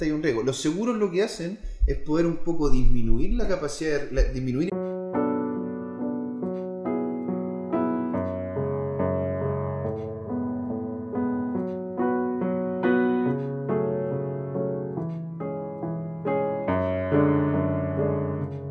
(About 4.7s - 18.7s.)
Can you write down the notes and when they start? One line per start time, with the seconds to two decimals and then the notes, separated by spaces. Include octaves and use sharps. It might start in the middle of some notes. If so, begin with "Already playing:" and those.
4.72 F#3
5.13 B3 D4 A4
5.56 F#3
5.99 B3 D4 A4
6.42 F#3
6.85 B3 E4 G#4
7.28 F#3
7.70 B3 E4 G#4
8.14 F#2
8.56 C#3 G#3
8.99 F#2
9.41 C#3 G#3
9.84 A2
10.27 G#3 B3
10.70 A2
11.13 G#3 B3
11.55 F#3
11.97 B3 F#4 B4
12.41 F#3
12.83 B3 F#4 B4
13.26 C#3
13.69 F#3 A3 C#4 G#4
14.11 C#3
14.54 F#3 A3 C#4 G#4
14.97 E3
15.40 G#3 C#4 G#4
15.83 E3
16.25 G#3 C#4 G#4
16.68 F#2
17.12 D3 G#3 D4
17.54 F#2
17.97 D3 G#3 D4
18.40 C#3